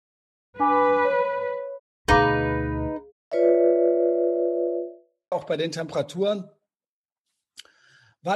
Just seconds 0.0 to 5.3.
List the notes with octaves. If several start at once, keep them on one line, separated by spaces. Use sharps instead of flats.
D4 B4 G#5 D6
C#5
D2 B2 D#4 G#4 B4 F5 D6
F4 B4 C#5 D5 E5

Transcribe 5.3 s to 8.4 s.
auch bei den Temperaturen. War